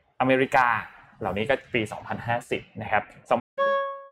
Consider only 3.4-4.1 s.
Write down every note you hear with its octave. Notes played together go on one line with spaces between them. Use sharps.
C#5